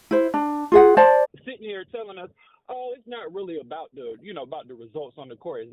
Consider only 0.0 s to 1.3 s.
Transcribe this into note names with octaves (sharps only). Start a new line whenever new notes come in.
E4 C5
D4
F4 G#4 F#5
C5 D5 A5